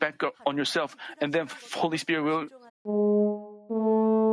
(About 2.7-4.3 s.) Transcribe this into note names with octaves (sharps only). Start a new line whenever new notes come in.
G#3
A3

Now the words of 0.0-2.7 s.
back on yourself, and then Holy Spirit will